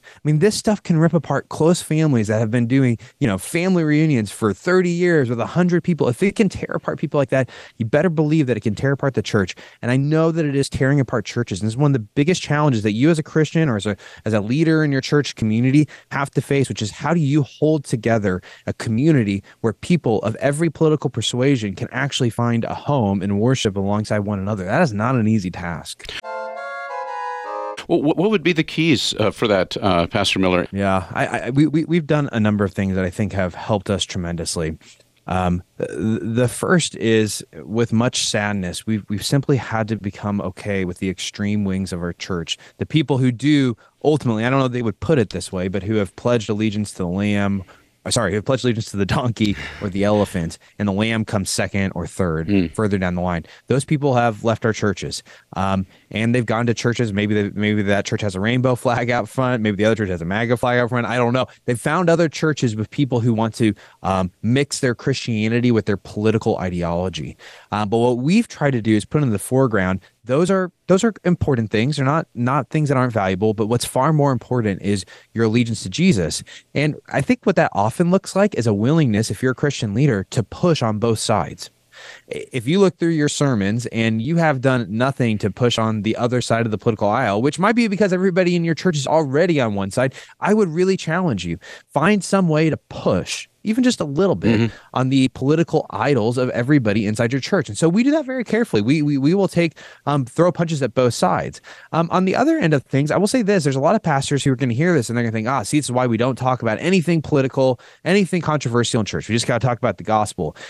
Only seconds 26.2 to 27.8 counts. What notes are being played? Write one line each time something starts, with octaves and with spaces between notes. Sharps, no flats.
A3 C5 F5 A5
C#5 F5
B4 C5 G#5 B5
B4 G#5 A#5 B5
D#4 G#4 C5 D5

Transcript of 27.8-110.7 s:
Well, what would be the keys uh, for that, uh, Pastor Miller? Yeah, I, I we, we, we've done a number of things that I think have helped us tremendously. Um, the first is with much sadness, we've, we've simply had to become okay with the extreme wings of our church. The people who do ultimately, I don't know if they would put it this way, but who have pledged allegiance to the Lamb sorry, who pledged allegiance to the donkey or the elephant, and the lamb comes second or third mm. further down the line. Those people have left our churches, um, and they've gone to churches. Maybe they, maybe that church has a rainbow flag out front. Maybe the other church has a MAGA flag out front. I don't know. They've found other churches with people who want to um, mix their Christianity with their political ideology. Um, but what we've tried to do is put in the foreground those are those are important things. They're not not things that aren't valuable but what's far more important is your allegiance to jesus. And i think what that often looks like is a willingness if you're a christian leader to push on both sides. If you look through your sermons and you have done nothing to push on the other side of the political aisle, which might be because everybody in your church is already on one side, I would really challenge you. Find some way to push even just a little bit mm-hmm. on the political idols of everybody inside your church. And so we do that very carefully. We we, we will take um, throw punches at both sides. Um, on the other end of things, I will say this: there's a lot of pastors who are going to hear this and they're going to think, ah, see, this is why we don't talk about anything political, anything controversial in church. We just got to talk about the gospel.